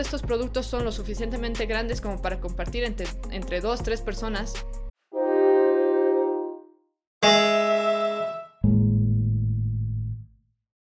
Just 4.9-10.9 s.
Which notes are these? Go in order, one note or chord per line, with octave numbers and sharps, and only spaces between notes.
D#4 F4 G4 C5
G#3 E5
G#1 A2 G#3 A#3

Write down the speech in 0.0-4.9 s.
estos productos son lo suficientemente grandes como para compartir entre, entre dos, tres personas.